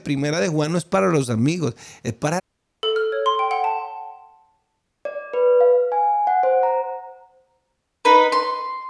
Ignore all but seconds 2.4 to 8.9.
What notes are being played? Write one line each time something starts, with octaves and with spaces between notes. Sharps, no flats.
A4
F6
C#5
C6
G5
F#5
A5
D5
B4
F5
G#5
F#5
C5
A#5
D#4 B4
C6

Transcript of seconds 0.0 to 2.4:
primera de Juan no es para los amigos, es para